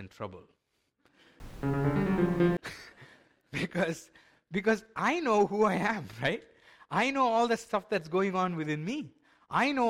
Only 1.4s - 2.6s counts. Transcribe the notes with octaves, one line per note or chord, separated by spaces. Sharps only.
C#3
C#3
D3
G3
F#3
F3
F3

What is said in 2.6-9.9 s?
because, because I know who I am, right? I know all the stuff that's going on within me. I know